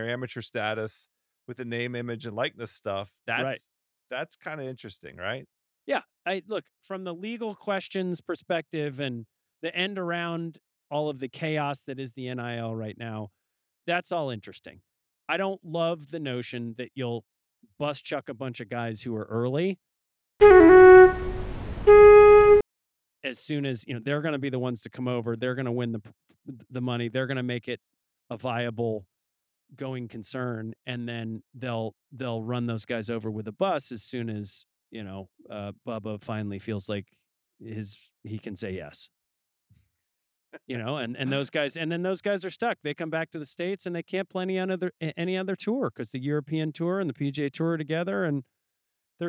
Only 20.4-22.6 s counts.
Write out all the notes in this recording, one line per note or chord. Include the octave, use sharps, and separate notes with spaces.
G#4
F#4
E4
F#4
G#4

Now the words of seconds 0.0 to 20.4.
amateur status with the name, image, and likeness stuff. That's that's kind of interesting, right? Yeah, I look from the legal questions perspective and the end around all of the chaos that is the NIL right now. That's all interesting. I don't love the notion that you'll bust chuck a bunch of guys who are early